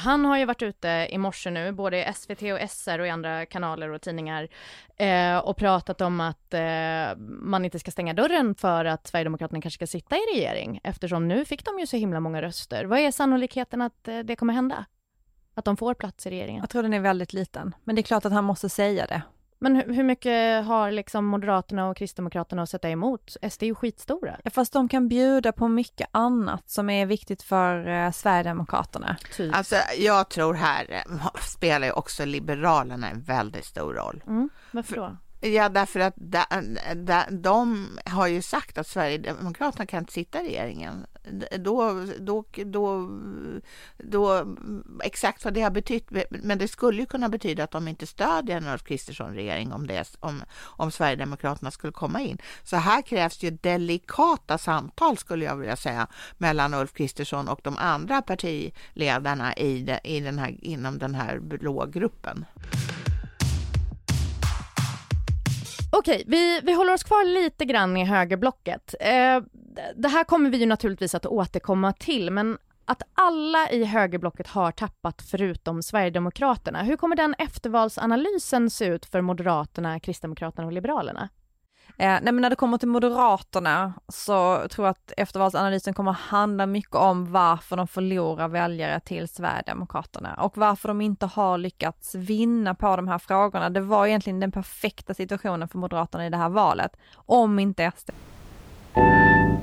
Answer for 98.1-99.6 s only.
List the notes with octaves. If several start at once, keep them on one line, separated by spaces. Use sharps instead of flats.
A1 G2 B2 A5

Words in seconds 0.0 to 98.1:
Han har ju varit ute i morse nu, både i SVT och SR och i andra kanaler och tidningar eh, och pratat om att eh, man inte ska stänga dörren för att Sverigedemokraterna kanske ska sitta i regering eftersom nu fick de ju så himla många röster. Vad är sannolikheten att eh, det kommer hända? Att de får plats i regeringen? Jag tror den är väldigt liten, men det är klart att han måste säga det. Men hur, hur mycket har liksom Moderaterna och Kristdemokraterna att sätta emot? SD är ju skitstora. Fast de kan bjuda på mycket annat som är viktigt för eh, Sverigedemokraterna. Typ. Alltså jag tror här eh, spelar ju också Liberalerna en väldigt stor roll. Mm, varför då? Ja, därför att de, da, de har ju sagt att Sverigedemokraterna kan inte sitta i regeringen. Då, då, då, då, exakt vad det har betytt, men det skulle ju kunna betyda att de inte stödjer en Ulf Kristersson-regering om, om, om Sverigedemokraterna skulle komma in. Så här krävs ju delikata samtal skulle jag vilja säga mellan Ulf Kristersson och de andra partiledarna i, i den här, inom den här blå gruppen. Okej, vi, vi håller oss kvar lite grann i högerblocket. Eh, det här kommer vi ju naturligtvis att återkomma till, men att alla i högerblocket har tappat förutom Sverigedemokraterna. Hur kommer den eftervalsanalysen se ut för Moderaterna, Kristdemokraterna och Liberalerna? Eh, nej men när det kommer till Moderaterna så tror jag att eftervalsanalysen kommer handla mycket om varför de förlorar väljare till Sverigedemokraterna och varför de inte har lyckats vinna på de här frågorna. Det var egentligen den perfekta situationen för Moderaterna i det här valet, om inte SD